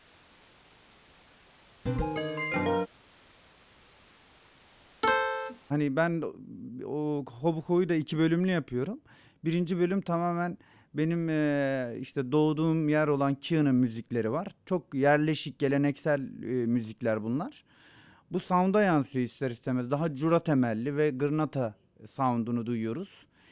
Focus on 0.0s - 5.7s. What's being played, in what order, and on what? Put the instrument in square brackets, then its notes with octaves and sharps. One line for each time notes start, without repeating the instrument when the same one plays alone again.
[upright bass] B2 [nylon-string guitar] C4 D4 B4
[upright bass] D#3 [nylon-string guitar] A#4 C5 G#5
[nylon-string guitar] D3 [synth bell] A#4 D#5
[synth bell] C6 [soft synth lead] C7
[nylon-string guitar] F#2 B2 E3 [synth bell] F#3 D4 C5
[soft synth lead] A#4 [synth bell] F5
[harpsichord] A4 C5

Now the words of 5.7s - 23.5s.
Hani ben o Hobuko'yu da iki bölümlü yapıyorum. Birinci bölüm tamamen benim eee, işte doğduğum yer olan Kia'nın müzikleri var. Çok yerleşik, geleneksel eee, müzikler bunlar. Bu sound'a yansıyor ister istemez. Daha cura temelli ve gırnata sound'unu duyuyoruz.